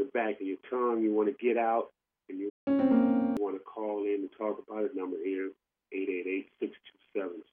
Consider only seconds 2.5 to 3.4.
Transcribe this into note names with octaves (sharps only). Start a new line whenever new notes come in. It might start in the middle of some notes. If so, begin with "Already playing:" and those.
C#4
C4
A#3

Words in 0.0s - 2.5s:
the back of your tongue, you want to get out and you